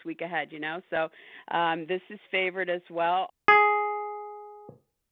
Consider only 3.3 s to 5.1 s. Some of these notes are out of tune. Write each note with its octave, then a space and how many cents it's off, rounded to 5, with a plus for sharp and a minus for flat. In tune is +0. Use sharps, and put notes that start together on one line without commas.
G#4 +5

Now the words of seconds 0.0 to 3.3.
week ahead. You know, so um, this is favored as well.